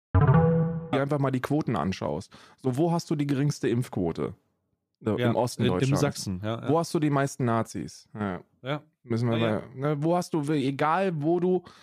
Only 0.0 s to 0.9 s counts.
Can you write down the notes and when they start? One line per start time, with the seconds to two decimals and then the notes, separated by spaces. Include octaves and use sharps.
0.15 F#2
0.21 D3
0.27 C3
0.34 E3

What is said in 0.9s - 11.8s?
dir einfach mal die Quoten anschaust. So, wo hast du die geringste Impfquote? Ja, Im Osten Deutschlands. Im Sachsen, ja, Wo hast du die meisten Nazis? Ja. Ja. Müssen wir mal, ne, wo hast du, egal wo du